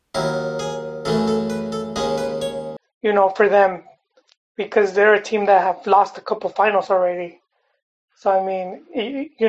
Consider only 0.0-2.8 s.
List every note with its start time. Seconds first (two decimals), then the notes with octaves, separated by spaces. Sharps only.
0.15 D#2 D#3 F#3 E4
0.59 G#4
1.05 F#2 C#3 E3 A3 A4
1.28 A4
1.50 B4
1.72 A4
1.96 D#2 C#3 G#3 G#4
2.18 B4
2.42 C#5